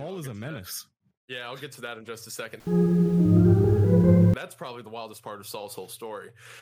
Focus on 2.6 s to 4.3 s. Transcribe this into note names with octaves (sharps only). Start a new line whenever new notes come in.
F3 G#4
F3
F3
D#4
G#2
F4
G#2 G4
G#2 G#4
F3 B4
G#2 C5